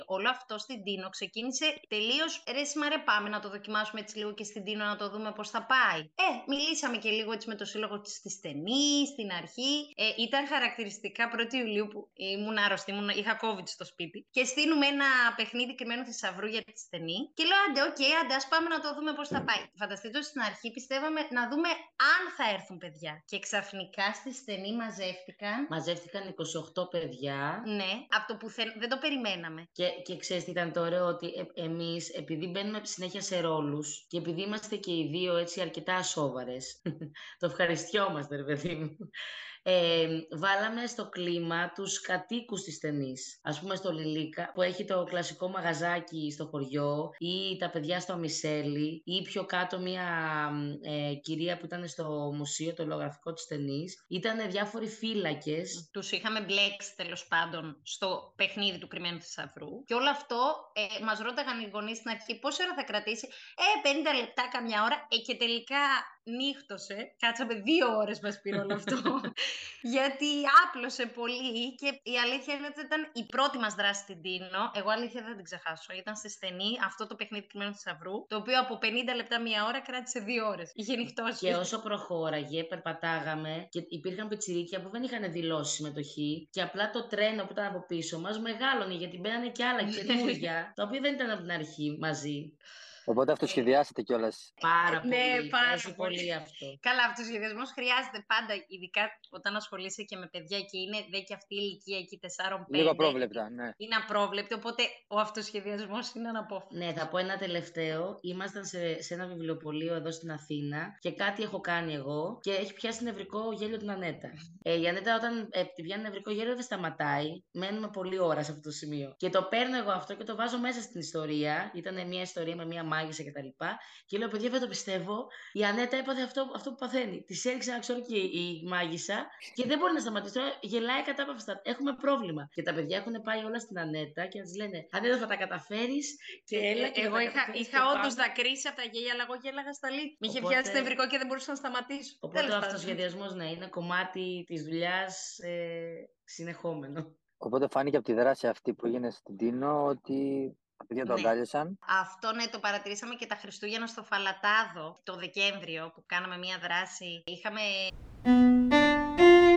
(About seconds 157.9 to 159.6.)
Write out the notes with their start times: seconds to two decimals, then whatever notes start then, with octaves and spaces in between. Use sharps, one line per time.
158.26 B3
158.72 D4
159.18 F4